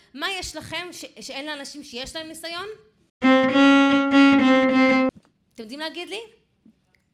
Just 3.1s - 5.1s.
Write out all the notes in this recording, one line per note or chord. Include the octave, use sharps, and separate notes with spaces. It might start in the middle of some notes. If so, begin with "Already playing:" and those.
C4
C#4
C#4
C4
C4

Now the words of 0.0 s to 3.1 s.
מה יש לכם ש, שאין לאנשים שיש להם ניסיון?